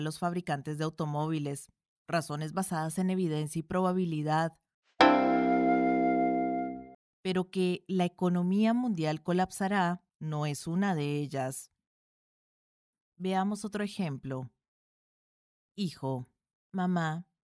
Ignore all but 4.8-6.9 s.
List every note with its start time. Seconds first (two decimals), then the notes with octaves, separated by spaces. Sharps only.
5.01 C2 C4 D4 E4 F5